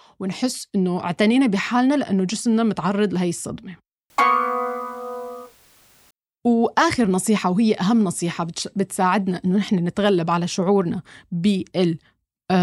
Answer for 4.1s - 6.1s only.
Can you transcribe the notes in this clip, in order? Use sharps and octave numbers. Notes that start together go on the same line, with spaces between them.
A#3 B3 C6 C#6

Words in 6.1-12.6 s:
وآخر نصيحة وهي أهم نصيحة بتساعدنا إنه نحن نتغلب على شعورنا بال